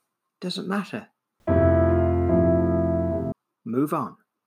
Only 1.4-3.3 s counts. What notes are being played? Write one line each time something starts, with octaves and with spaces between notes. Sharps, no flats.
F2 C3 F3 A3 E4
F4
F2 C3 F3 A3 E4
C3 F3 A3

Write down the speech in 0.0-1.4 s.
doesn't matter.